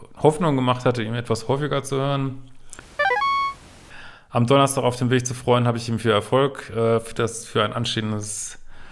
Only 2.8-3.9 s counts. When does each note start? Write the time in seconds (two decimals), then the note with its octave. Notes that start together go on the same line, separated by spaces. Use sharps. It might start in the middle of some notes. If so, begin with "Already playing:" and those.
2.99 D5
3.05 G5
3.10 B4
3.16 G#5
3.21 C#6